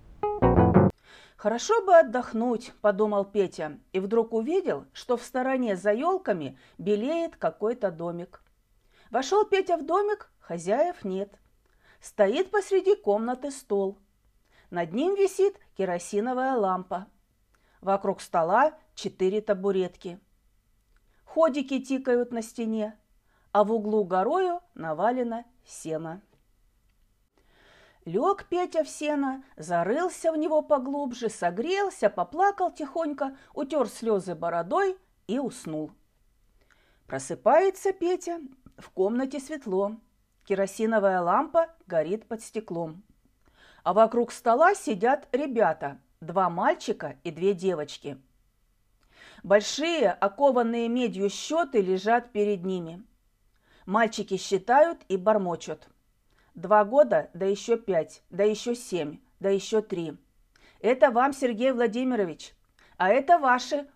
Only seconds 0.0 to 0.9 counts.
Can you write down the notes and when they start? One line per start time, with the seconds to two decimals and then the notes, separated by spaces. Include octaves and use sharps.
0.23 G#4
0.42 A#1 C4 F#4 B4 A#5
0.56 F2 A2 B4 F#5
0.74 G2 A#2 D3 F3 F#3